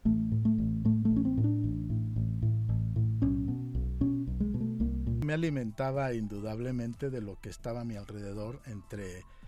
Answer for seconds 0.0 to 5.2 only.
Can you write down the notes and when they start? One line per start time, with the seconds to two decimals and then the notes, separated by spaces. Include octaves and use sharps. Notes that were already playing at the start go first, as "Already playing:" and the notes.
0.05 A1 A3
0.32 A2
0.45 A3
0.58 A1
0.85 A2 A3
1.05 A3
1.11 A1
1.16 C#4
1.25 C4
1.37 A2
1.44 D4
1.64 A1
1.90 A2
2.16 A1
2.42 A2
2.69 A1
2.96 A2
3.22 B1 C#4
3.48 B2
3.75 B1
4.01 B2 C#4
4.27 B1
4.40 G#3
4.54 B2
4.60 A3
4.80 C2 A#3
5.07 A#2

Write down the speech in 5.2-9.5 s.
me alimentaba indudablemente de lo que estaba a mi alrededor, entre